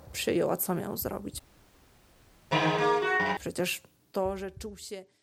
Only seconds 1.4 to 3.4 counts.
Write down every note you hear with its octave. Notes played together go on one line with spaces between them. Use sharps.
G#2 D3 D#3
A#3
F#4
F#2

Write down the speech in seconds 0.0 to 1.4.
przyjął. A co miał zrobić?